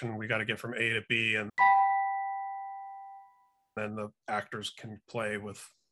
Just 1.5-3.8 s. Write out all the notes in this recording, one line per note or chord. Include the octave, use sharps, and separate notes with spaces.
G5 B5 B6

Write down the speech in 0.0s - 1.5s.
and we got to get from A to B, and